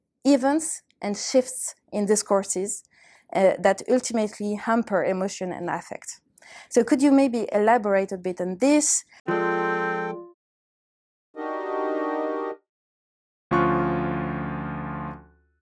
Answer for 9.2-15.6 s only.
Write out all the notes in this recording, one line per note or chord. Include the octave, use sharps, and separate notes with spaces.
F3 G#3 C4 F4 A4 D5 G5
D4 D#4 F#4 G4 A#4 D#5
D2 F3 C#4 F4 C#6 F#6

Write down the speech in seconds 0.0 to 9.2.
events, and shifts in discourses uh, that ultimately hamper emotion and affect. So could you maybe elaborate a bit on this?